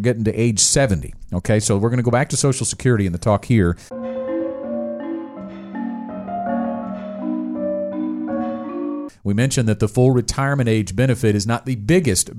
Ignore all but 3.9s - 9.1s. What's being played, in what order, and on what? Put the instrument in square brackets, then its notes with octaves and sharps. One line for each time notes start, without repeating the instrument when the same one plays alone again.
[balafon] A#3 [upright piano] C5
[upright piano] C5
[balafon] C#4 E4
[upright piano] C#5
[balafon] A#3 [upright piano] D5
[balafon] C#4 E4
G3
A#3 C#4
[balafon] G3 [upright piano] D#5
[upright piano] F5
[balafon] A#3 C#4 [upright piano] C#5
[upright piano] D#5
[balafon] G3
B3 D#4
[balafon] G3 [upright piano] D5
[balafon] B3 D#4
[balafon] A#3 [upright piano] C#5
[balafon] D4 F4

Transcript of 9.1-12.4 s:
We mentioned that the full retirement age benefit is not the biggest